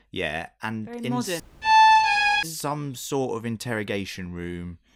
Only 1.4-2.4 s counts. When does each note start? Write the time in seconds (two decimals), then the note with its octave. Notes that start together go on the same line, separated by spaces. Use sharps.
1.64 A5
2.07 G#5